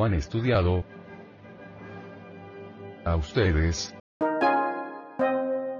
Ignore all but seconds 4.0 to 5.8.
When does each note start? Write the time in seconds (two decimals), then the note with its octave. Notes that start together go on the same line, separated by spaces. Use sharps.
4.21 D#4 A#4
4.41 C#4 F4 G#4 G#5
5.19 C4 D#5